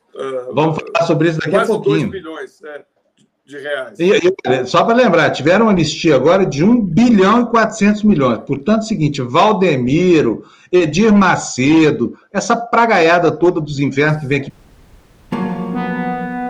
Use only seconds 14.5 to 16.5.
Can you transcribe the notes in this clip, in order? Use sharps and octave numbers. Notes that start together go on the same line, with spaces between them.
F3 F#3 A#3
B3